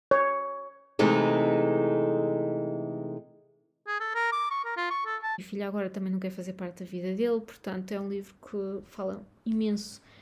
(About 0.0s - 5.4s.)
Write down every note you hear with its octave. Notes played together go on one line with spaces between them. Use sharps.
C#5
C3 E3 G#3 A3 D#4 A4
G#4
A4
A#4
D6
C#6
A#4
F4
C#6
A4
A5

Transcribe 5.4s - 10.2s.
a filha agora também não quer fazer parte da vida dele, portanto, é um livro que fala imenso